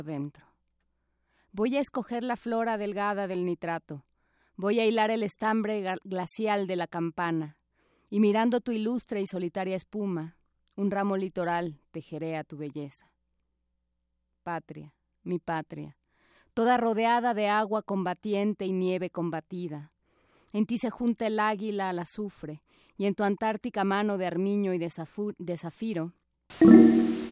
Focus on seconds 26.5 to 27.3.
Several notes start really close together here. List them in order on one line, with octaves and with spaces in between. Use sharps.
E4 G3 A#3 D#4 F#4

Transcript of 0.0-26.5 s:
dentro. Voy a escoger la flora delgada del nitrato, voy a hilar el estambre glacial de la campana, y mirando tu ilustre y solitaria espuma, un ramo litoral tejeré a tu belleza. Patria, mi patria, toda rodeada de agua combatiente y nieve combatida. En ti se junta el águila al azufre, y en tu antártica mano de armiño y de, de zafiro,